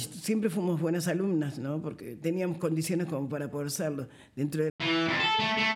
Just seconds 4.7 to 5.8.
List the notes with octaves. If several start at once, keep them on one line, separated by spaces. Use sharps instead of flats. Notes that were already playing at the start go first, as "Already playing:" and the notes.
E3
F2
A4
A3
A3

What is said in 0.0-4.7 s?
siempre fuimos buenas alumnas, ¿no? porque teníamos condiciones como para poder serlo. Dentro de